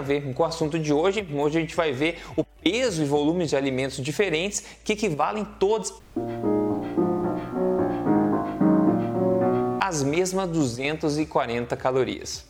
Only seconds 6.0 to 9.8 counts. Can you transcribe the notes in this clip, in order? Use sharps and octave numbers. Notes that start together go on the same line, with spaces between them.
A#2
G#3 D#4 G#4
A#1
G#2 F3
B1
B2 F#3
A#1
G#2 D#3 G#3 D#4
G#1
F#2 D#3 G#3 D#4
A#2
F#3 C#4
B2